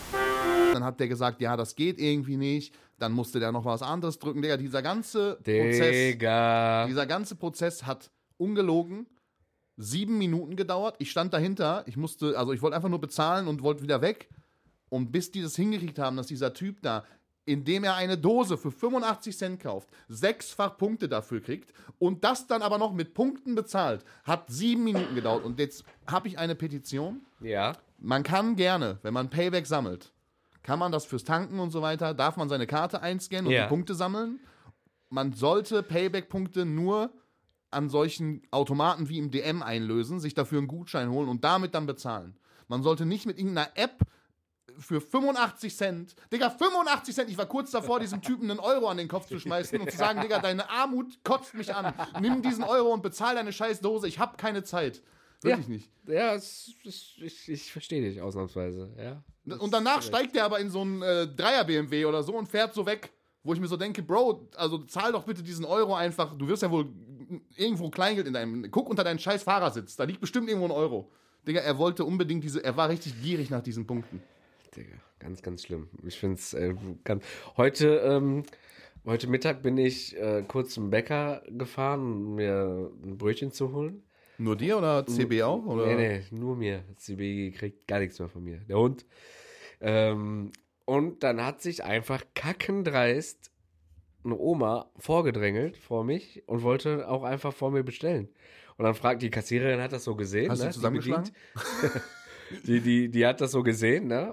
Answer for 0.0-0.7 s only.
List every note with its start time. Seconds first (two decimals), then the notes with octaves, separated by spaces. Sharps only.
0.13 C3 G4
0.42 F4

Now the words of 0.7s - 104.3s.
Dann hat der gesagt, ja, das geht irgendwie nicht. Dann musste der noch was anderes drücken. Digga, dieser ganze Prozess, Digga. dieser ganze Prozess hat ungelogen sieben Minuten gedauert. Ich stand dahinter. Ich musste, also ich wollte einfach nur bezahlen und wollte wieder weg. Und bis die das hingekriegt haben, dass dieser Typ da, indem er eine Dose für 85 Cent kauft, sechsfach Punkte dafür kriegt und das dann aber noch mit Punkten bezahlt, hat sieben Minuten gedauert. Und jetzt habe ich eine Petition Ja. man kann gerne, wenn man Payback sammelt, kann man das fürs Tanken und so weiter, darf man seine Karte einscannen und Ja. die Punkte sammeln. Man sollte Payback-Punkte nur an solchen Automaten wie im DM einlösen, sich dafür einen Gutschein holen und damit dann bezahlen. Man sollte nicht mit irgendeiner App für 85 Cent, Digga, 85 Cent, ich war kurz davor, diesem Typen einen Euro an den Kopf zu schmeißen und zu sagen, Digga, deine Armut kotzt mich an. Nimm diesen Euro und bezahl deine scheiß Dose, ich hab keine Zeit. Wirklich Ja. nicht. Ja, es, es, ich, ich verstehe dich ausnahmsweise, ja. Und danach steigt er aber in so einen äh, Dreier-BMW oder so und fährt so weg, wo ich mir so denke, Bro, also zahl doch bitte diesen Euro einfach. Du wirst ja wohl irgendwo Kleingeld in deinem. Guck unter deinen scheiß Fahrersitz, da liegt bestimmt irgendwo ein Euro. Digga, er wollte unbedingt diese, er war richtig gierig nach diesen Punkten. Digga, ganz, ganz schlimm. Ich find's äh, ganz. Heute, ähm, heute Mittag bin ich äh, kurz zum Bäcker gefahren, um mir ein Brötchen zu holen. Nur dir oder CB auch? Oder? Nee, nee, nur mir. CB kriegt gar nichts mehr von mir. Der Hund. Ähm, und dann hat sich einfach kackendreist eine Oma vorgedrängelt vor mich und wollte auch einfach vor mir bestellen. Und dann fragt die Kassiererin, hat das so gesehen. Hast du ne, sie zusammengeschlagen? Die, die, die hat das so gesehen, ne?